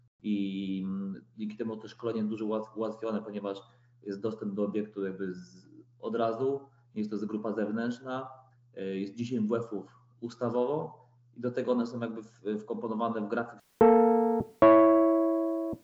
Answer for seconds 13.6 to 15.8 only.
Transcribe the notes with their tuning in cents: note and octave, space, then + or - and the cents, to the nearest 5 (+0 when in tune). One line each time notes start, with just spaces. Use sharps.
A#3 +0 A4 +0
E4 +0 C#5 +0